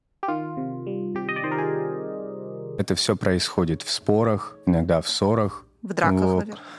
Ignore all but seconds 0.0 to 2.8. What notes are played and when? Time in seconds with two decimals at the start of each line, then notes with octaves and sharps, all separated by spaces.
0.23 G4
0.28 D#3 F4
0.57 C3
0.87 G3
1.15 C3 G4
1.29 D#5
1.36 D5
1.43 D#3 C5
1.51 A#4
1.58 G#4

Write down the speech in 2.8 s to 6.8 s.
это все происходит в спорах, иногда в ссорах. В драках, в, наверное.